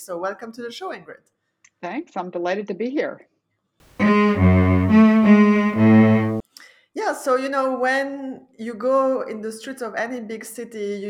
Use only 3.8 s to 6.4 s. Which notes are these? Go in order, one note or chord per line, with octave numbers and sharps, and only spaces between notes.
G#3
F#2
A3
G#3
A2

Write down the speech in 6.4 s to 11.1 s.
Yeah, so you know, when you go in the streets of any big city, you